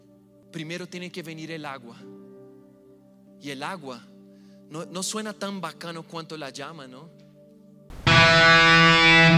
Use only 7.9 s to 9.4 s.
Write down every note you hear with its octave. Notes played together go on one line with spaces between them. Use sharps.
E3